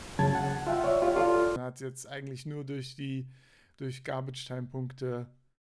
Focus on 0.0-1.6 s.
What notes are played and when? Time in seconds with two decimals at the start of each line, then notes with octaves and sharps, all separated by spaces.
0.19 F#2 C#3 A5 G#6 A6
0.35 F#5
0.67 F4 E5 F#5 G5
0.84 C#5 D5 E5
1.02 F4 G4 C#5
1.17 F4 A4 D5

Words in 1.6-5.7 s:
er hat jetzt eigentlich nur durch die durch Garbage-Time-Punkte